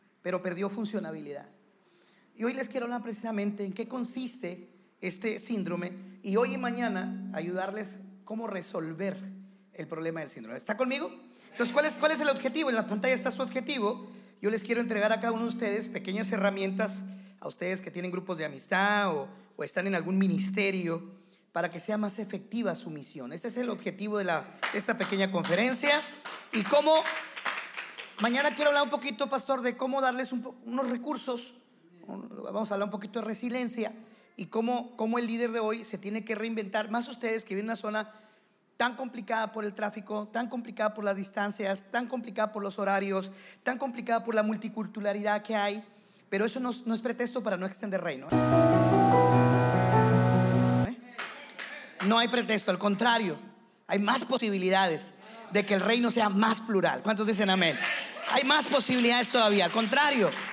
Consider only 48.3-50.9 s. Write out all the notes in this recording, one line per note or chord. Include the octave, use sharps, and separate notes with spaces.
B2 D#4 D#5
B2 E4 E5
F#3 F#4 F#5
B2 G4 G5
B2 B4 B5
B2
B2
F#3
B2 A4 A5
F#3
F#3
B2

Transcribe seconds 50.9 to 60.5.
¿eh? No hay pretexto, al contrario, hay más posibilidades de que el reino sea más plural. ¿Cuántos dicen amén? Hay más posibilidades todavía, al contrario.